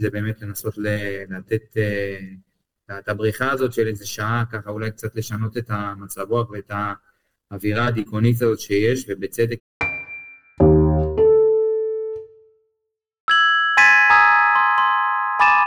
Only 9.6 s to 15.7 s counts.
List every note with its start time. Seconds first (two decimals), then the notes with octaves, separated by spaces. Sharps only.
9.81 D7
10.60 D#2
11.18 A4
13.28 E6 G#6 F#7
13.77 G#5 C6 G#6 A6 B6 D#7
14.10 G#5 A#5 D#6 E6 G#6
14.55 C6
14.78 C6
15.39 G#5 B5 D6 A6 D#7 E7